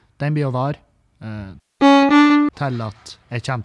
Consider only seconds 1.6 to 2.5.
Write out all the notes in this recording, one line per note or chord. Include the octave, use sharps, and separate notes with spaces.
C#4
D4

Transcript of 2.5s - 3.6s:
til at jeg kommer